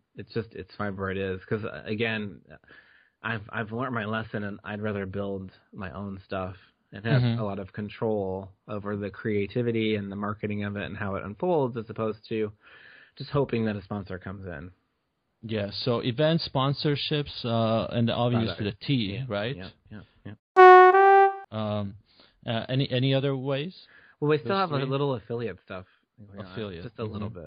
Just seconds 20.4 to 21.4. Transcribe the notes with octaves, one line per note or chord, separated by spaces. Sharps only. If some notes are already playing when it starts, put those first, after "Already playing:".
F#4
G4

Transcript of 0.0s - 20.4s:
it's just it's fine where it is. Because again, I've I've learned my lesson, and I'd rather build my own stuff and have Mhm. a lot of control over the creativity and the marketing of it and how it unfolds, as opposed to just hoping that a sponsor comes in. Yeah. So event sponsorships, uh, and obviously the. T, Yeah, right? Yeah, yeah, yeah.